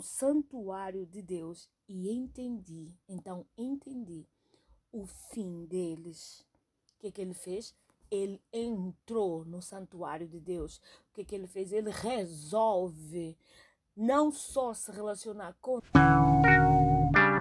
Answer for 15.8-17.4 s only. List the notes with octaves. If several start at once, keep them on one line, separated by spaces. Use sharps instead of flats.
D#1 D3 E3 C#4 F#5
F#4 A#4
C#3 G3 D4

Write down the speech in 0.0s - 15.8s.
santuário de Deus e entendi, então entendi o fim deles. O que, que ele fez? Ele entrou no santuário de Deus. O que, que ele fez? Ele resolve não só se relacionar com